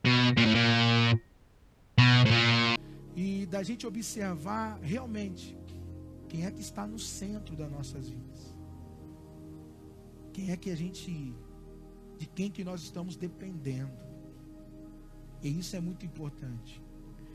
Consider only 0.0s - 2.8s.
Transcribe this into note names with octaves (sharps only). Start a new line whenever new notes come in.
B2
A#2
A2
A#2
B2
A2
A#2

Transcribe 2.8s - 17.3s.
e da gente observar realmente quem é que está no centro das nossas vidas. Quem é que a gente de quem que nós estamos dependendo. E isso é muito importante.